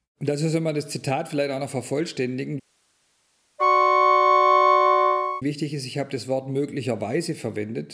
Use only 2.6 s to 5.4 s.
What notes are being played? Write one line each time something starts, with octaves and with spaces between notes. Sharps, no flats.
F#4 D5 C6 C#6